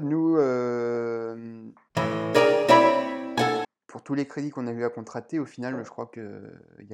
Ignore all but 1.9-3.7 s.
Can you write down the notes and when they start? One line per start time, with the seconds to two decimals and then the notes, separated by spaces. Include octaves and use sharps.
1.97 A2 E3
2.35 G#4 A#4 D5 G5 G#5 A#5
2.68 C4 E4 C#5 D5 B5
3.38 A4 F#5 G#5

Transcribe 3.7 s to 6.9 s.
pour tous les crédits qu'on a eu à contracter, au final, je crois qu'il n'y